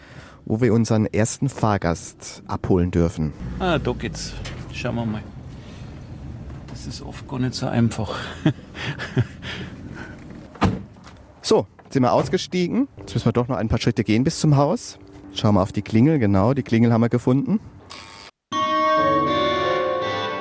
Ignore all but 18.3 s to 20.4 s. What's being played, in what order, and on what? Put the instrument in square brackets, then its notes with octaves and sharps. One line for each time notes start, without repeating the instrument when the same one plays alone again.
[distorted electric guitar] D#4 [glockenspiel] C#6
[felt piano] E2 D3 [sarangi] C#5
[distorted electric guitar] F4 F#4 [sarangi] D5
[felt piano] C5
[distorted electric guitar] G4 B4 [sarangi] A4